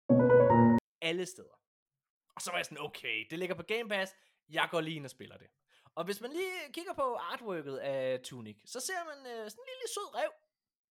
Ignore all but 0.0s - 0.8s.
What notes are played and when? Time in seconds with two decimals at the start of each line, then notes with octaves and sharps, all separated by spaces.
0.09 B2 C#5
0.19 B4
0.30 B4
0.40 C#5
0.50 A#2 A#5